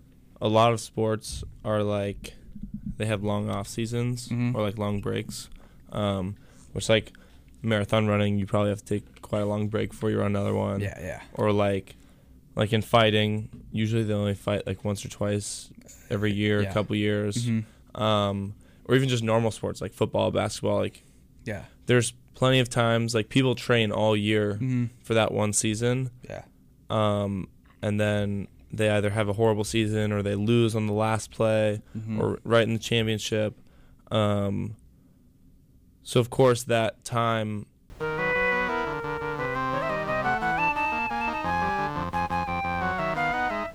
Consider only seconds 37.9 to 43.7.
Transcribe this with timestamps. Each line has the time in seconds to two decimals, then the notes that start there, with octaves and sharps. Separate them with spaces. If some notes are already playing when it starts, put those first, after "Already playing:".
38.00 D#3 A#4
38.18 F#3 B4
38.35 F#3
38.52 B3
38.69 E4 A#4
38.87 D3
39.03 D3
39.21 D3
39.38 C3 B4
39.55 C4 C5
39.72 D#3 C#5
39.82 E5
39.89 G3 D#5
40.07 C3 D#5
40.24 A3 F#5
40.41 E3 F#5
40.58 D4 A5
40.76 D#4 A5
40.92 A#3
41.10 A#3 G#5
41.21 A5
41.28 D#4
41.33 A5
41.44 F2 G#5
41.62 G3
41.78 D3
41.96 F2
42.13 F2 G#5
42.30 F2 G#5
42.47 F2 G5
42.64 F2
42.81 F#3 F#5
42.99 D#3 E5
43.16 B3 F5
43.33 D#4 F#5
43.50 G#3 E5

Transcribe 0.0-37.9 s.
a lot of sports are like they have long off seasons Mhm. or like long breaks, um, which like marathon running you probably have to take quite a long break before you run another one. Yeah, yeah, Or like like in fighting, usually they only fight like once or twice every year, Yeah. a couple years. hmm Um, or even just normal sports like football, basketball. Like yeah, there's plenty of times like people train all year hmm for that one season yeah, um, and then they either have a horrible season or they lose on the last play Mhm. or right in the championship. Um, so of course that time